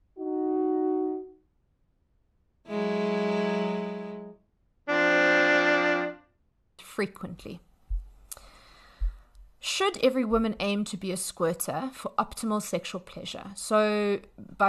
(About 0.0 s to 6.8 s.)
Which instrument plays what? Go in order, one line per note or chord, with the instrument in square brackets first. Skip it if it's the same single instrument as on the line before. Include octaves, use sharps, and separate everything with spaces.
[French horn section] D#4 F#4
[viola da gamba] F#3 G#3 E4
[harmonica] F3 C4 D4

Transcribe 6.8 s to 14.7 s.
frequently. Should every woman aim to be a squirter for optimal sexual pleasure? So, by